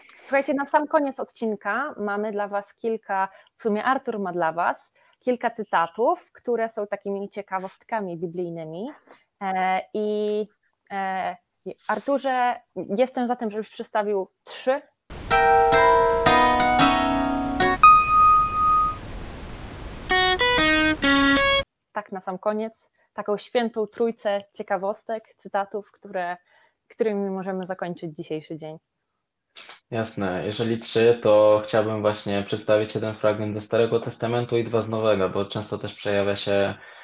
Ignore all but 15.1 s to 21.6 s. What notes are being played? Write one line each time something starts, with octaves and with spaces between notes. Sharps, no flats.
A#4 E5 G5
E4 A#4 C5
B3 D#4 F4 D#5
F#5
C#4 D#4 D#5 E5
F#4 C#5
D#6
F#4
B4
D#4
C#4
C#5